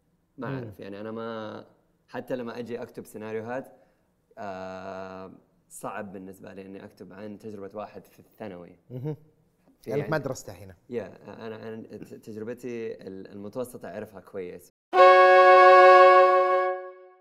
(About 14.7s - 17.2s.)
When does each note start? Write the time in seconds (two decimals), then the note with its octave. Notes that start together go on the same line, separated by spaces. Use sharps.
14.94 F#4 C#5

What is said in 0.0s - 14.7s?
ما أعرف يعني أنا ما حتى لما أجي أكتب سيناريوهات آه، صعب بالنسبة لي إني أكتب عن تجربة واحد في الثانوي. لانك يعني- ما درستها هنا. يا أنا أنا تجربتي ال- المتوسطه أعرفها كويس.